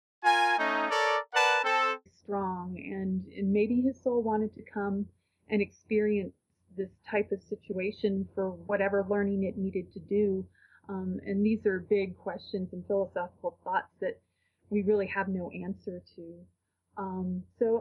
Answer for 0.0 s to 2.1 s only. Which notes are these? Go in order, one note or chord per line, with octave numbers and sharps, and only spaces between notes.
F4 A#4 G#5
A3 C#4 D#4
A4 A#4 C#5 D5
A#4 B4 D5 F#5 A5
C4 A4